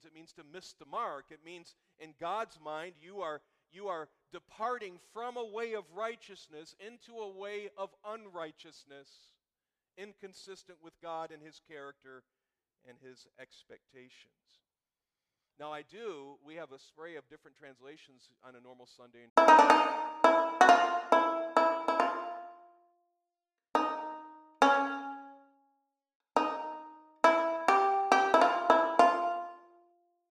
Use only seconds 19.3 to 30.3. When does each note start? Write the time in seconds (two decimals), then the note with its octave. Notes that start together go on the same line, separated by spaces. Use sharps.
19.37 E4
19.48 D#4
19.59 D4
19.70 D#4
20.24 E4
20.61 F#4
20.69 F4
21.12 E4
21.57 E4
21.88 E4
22.00 F4
23.75 D#4
24.62 C#4
26.36 D#4
27.24 E4
27.68 G4
28.12 G4
28.34 E4
28.41 F4
28.70 E4
28.99 F4